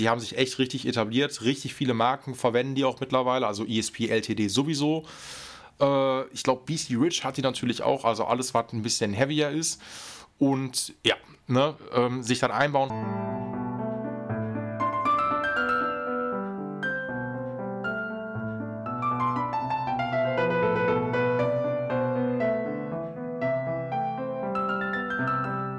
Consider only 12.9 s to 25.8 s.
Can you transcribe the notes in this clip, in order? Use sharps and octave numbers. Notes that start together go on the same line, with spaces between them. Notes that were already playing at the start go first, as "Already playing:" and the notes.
Already playing: A2 A5
G3
B2
B2
A3
D4
A2
D4
D4 C6
C6
D4 D6
E6
D4
G6
B3 F6
E6
D4
B3
G3
D3
C4 G6
B2
C4
G3
A3 F6
A3
A2
D4
B2 E6
D6
B2
C6
D4 B5
A5
C3
A5
B2 G5
F5
B2 E5
C5
F3 B4
B4
A2 A4
B4
B2 A4
B2 B4
C3 D5
D4
B2 C5
B3
A3 E5
D3
E3
B3
C3 E5
E3
A3 G5
C4
G3
E6
G3 F6
A6
B3 A6
G6
C3
E6
G3 E6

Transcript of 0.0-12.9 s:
die haben sich echt richtig etabliert. Richtig viele Marken verwenden die auch mittlerweile. Also ESP, LTD sowieso. Äh, ich glaube, BC Rich hat die natürlich auch. Also alles, was ein bisschen heavier ist. Und ja, ne, ähm, sich dann einbauen